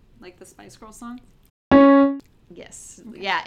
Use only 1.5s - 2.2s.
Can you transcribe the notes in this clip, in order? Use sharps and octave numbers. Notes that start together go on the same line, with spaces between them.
C#4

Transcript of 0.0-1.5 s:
like the Spice Girls song.